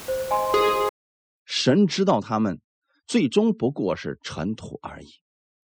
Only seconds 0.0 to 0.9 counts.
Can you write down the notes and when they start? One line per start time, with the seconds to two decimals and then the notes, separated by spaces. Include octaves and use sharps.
0.08 C5
0.31 D#5 G#5 C6
0.53 G#4 C5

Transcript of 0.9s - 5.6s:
神知道他们最终不过是尘土而已。